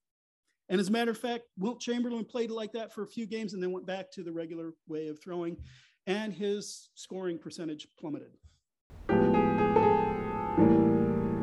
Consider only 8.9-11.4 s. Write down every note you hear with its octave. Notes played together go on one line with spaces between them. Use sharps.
A2 F3 G#3 B3 G4
G#4
G#4
A4
G#4
A2 E3 G3 A#3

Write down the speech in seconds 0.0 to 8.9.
And as a matter of fact, Wilt Chamberlain played it like that for a few games and then went back to the regular way of throwing, and his scoring percentage plummeted.